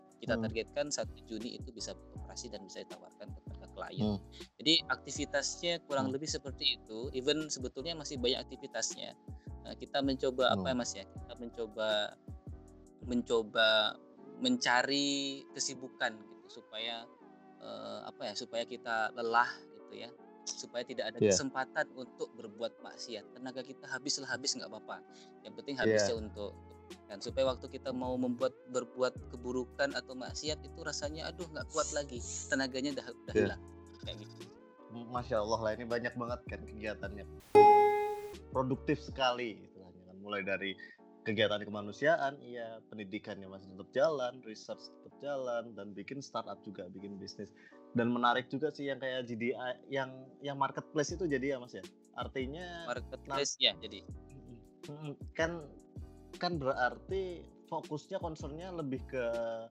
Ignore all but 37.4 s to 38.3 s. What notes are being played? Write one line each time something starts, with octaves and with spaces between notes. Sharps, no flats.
G#4